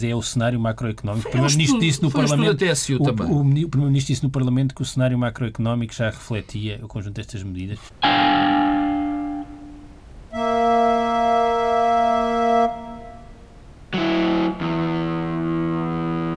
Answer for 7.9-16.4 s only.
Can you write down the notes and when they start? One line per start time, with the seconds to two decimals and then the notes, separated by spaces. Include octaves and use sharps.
8.03 D4 F5 G5 G#5
10.32 A#3 E5
13.94 F#3 E4
14.61 E2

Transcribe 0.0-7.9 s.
É o cenário macroeconómico. O Primeiro-Ministro disse no Parlamento. O, o, o Primeiro-Ministro disse no Parlamento que o cenário macroeconómico já refletia o conjunto destas medidas.